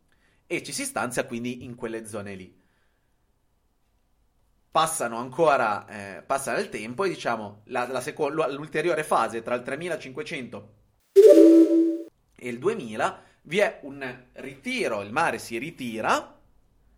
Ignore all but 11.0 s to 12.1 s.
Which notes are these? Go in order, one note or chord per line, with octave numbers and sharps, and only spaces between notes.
G4
A4
D5
E4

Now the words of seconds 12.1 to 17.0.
e il 2000 vi è un ritiro, il mare si ritira,